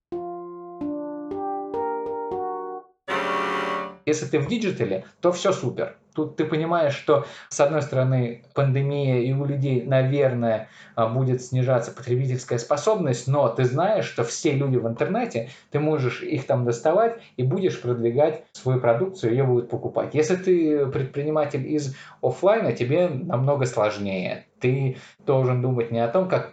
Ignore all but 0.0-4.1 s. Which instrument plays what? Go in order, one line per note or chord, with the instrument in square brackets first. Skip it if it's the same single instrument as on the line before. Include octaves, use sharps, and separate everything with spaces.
[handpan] F4
D4
G4
A#4
A#4
F#4
[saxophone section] D2 C#3 F#3 G3 D5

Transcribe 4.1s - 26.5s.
Если ты в диджитале, то все супер. Тут ты понимаешь, что с одной стороны пандемия и у людей, наверное, а, будет снижаться потребительская способность, но ты знаешь, что все люди в интернете, ты можешь их там доставать и будешь продвигать свою продукцию, ее будут покупать. Если ты предприниматель из офлайна, тебе намного сложнее ты должен думать не о том, как